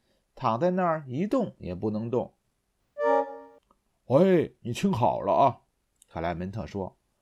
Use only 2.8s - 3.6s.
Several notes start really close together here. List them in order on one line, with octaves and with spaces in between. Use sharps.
D5 A#4 C#4